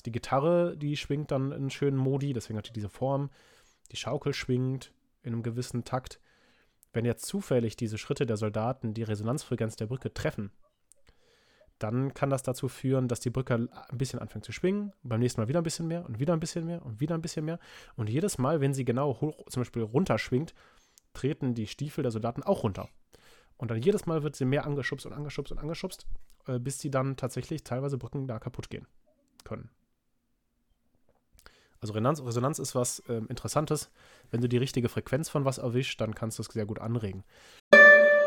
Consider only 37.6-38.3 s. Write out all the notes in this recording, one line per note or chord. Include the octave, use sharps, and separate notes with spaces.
D5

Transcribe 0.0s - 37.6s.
Die Gitarre, die schwingt dann in schönen Modi, deswegen hat die diese Form. Die Schaukel schwingt in einem gewissen Takt. Wenn jetzt zufällig diese Schritte der Soldaten die Resonanzfrequenz der Brücke treffen, dann kann das dazu führen, dass die Brücke ein bisschen anfängt zu schwingen, beim nächsten Mal wieder ein bisschen mehr und wieder ein bisschen mehr und wieder ein bisschen mehr. Und jedes Mal, wenn sie genau hoch, zum Beispiel runterschwingt, treten die Stiefel der Soldaten auch runter. Und dann jedes Mal wird sie mehr angeschubst und angeschubst und angeschubst, äh, bis sie dann tatsächlich teilweise Brücken da kaputt gehen können. Also Resonanz, Resonanz ist was ähm, Interessantes. Wenn du die richtige Frequenz von was erwischst, dann kannst du es sehr gut anregen.